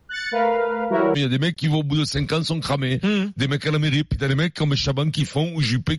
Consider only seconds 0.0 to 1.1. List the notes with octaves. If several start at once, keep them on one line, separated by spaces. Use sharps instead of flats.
F#6 A6 C#7
A3 A#4 B4 F5
E3 F#3 G3 E4 F#4 A#4